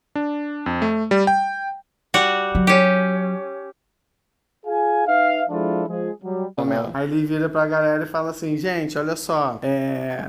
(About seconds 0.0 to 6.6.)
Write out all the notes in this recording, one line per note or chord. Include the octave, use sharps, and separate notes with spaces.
D4
F2
A3
G3
G5
G3 F#4
F#3
C#4 G4
F4 G#4 F5 G#5
D#4 B4 E5 F5
F3 G#3 D4 E4 F4 A4
F3 G#3 G#4
F#3 G3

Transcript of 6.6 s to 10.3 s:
momento. Aí ele vira pra galera e fala assim: gente, olha só, é.